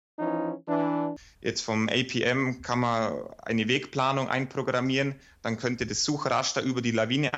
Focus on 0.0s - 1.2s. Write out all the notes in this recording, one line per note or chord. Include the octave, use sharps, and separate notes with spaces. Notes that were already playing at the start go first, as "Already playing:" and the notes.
E3 F3 C#4 D#4 E4
E3 D4